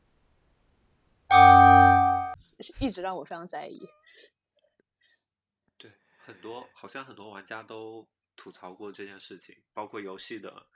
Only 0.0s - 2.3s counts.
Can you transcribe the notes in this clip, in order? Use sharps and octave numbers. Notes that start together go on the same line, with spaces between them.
F#2 F#5 G5 D6 D#6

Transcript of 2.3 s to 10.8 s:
是一直让我非常在意。对，很多好像很多玩家都吐槽过这件事情，包括游戏的